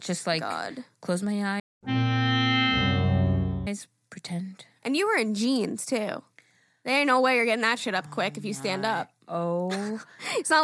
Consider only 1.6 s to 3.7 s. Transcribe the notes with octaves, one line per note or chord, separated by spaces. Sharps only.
A#2 C4
C2 F#2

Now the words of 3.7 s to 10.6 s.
eyes, pretend. And you were in jeans too. There ain't no way you're getting that shit up quick if you stand up. Oh, It's not